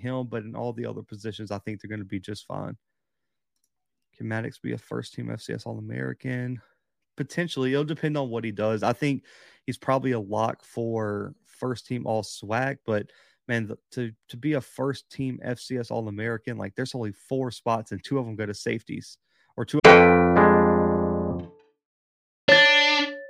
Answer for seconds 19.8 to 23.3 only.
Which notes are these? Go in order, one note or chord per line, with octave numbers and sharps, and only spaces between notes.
F2 A4 B4 G5
G3 G#3 D4
D4 C#5 A6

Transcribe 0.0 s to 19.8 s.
him, but in all the other positions, I think they're going to be just fine. Can Maddox be a first team FCS All American? Potentially, it'll depend on what he does. I think he's probably a lock for first team All SWAC, but man, to to be a first team FCS All American, like there's only four spots and two of them go to safeties or two